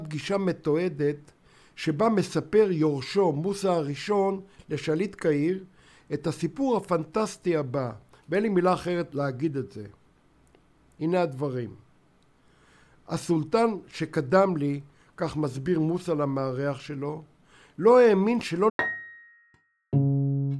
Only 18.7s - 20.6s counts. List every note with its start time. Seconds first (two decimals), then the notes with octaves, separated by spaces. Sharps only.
18.79 A#6
19.93 C#3